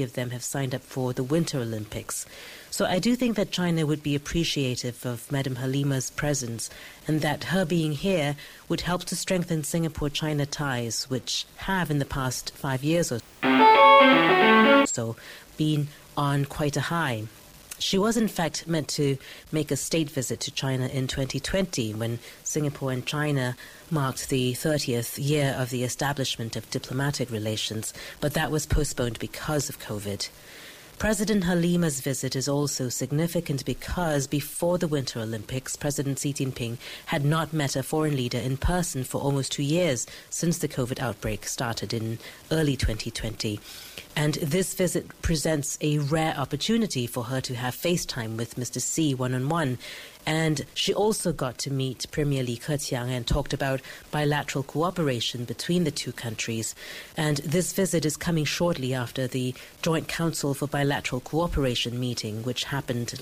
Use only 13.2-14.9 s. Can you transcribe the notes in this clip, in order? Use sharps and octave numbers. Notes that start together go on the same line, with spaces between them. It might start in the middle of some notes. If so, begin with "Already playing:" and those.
C3
A4
C#5
C4
E3
F#4
A3
C#4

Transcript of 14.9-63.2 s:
so been on quite a high. She was, in fact, meant to make a state visit to China in 2020 when Singapore and China marked the 30th year of the establishment of diplomatic relations, but that was postponed because of COVID. President Halimah's visit is also significant because before the Winter Olympics, President Xi Jinping had not met a foreign leader in person for almost two years since the COVID outbreak started in early 2020. And this visit presents a rare opportunity for her to have FaceTime with Mr. Xi one on one and she also got to meet Premier Li Keqiang and talked about bilateral cooperation between the two countries. And this visit is coming shortly after the Joint Council for Bilateral Cooperation meeting, which happened